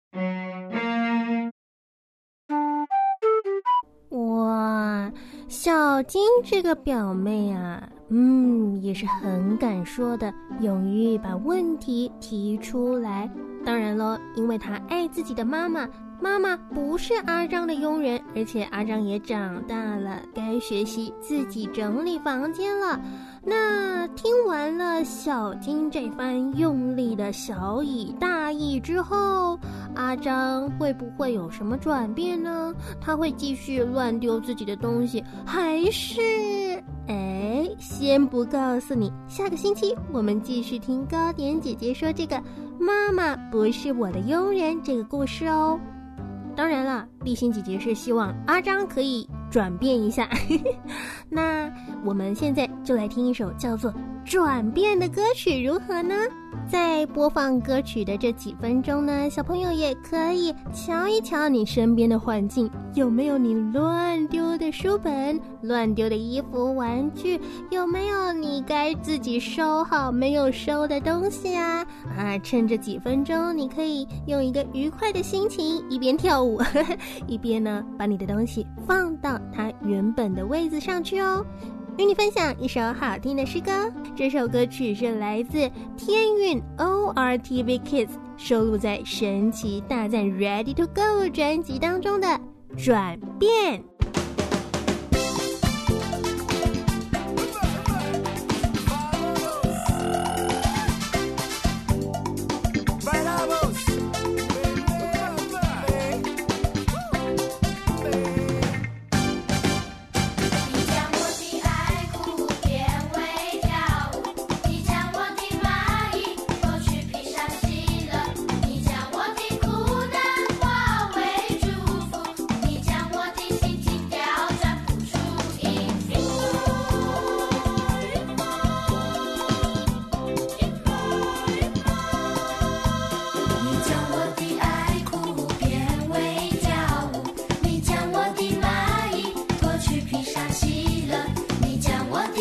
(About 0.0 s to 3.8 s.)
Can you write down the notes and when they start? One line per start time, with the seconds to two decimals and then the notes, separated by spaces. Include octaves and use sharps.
0.14 F#3
0.73 A#3
2.50 D4
2.91 G5
3.22 A4
3.45 G4
3.66 B5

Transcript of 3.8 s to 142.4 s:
哇，小金这个表妹啊，嗯，也是很敢说的，勇于把问题提出来。当然了，因为他爱自己的妈妈。妈妈不是阿张的佣人，而且阿张也长大了，该学习自己整理房间了。那听完了小金这番用力的小以大意之后，阿张会不会有什么转变呢？他会继续乱丢自己的东西，还是……哎，先不告诉你，下个星期我们继续听糕点姐姐说这个“妈妈不是我的佣人”这个故事哦。当然了，立新姐姐是希望阿张可以转变一下。那我们现在就来听一首叫做《转变》的歌曲，如何呢？在播放歌曲的这几分钟呢，小朋友也可以瞧一瞧你身边的环境，有没有你乱丢的书本、乱丢的衣服、玩具，有没有你该自己收好没有收的东西啊？啊，趁这几分钟，你可以用一个愉快的心情，一边跳舞，一边呢把你的东西放到它原本的位置上去哦。与你分享一首好听的诗歌，这首歌曲是来自天韵 O R T V Kids 收录在《神奇大战 Ready to Go》专辑当中的《转变》。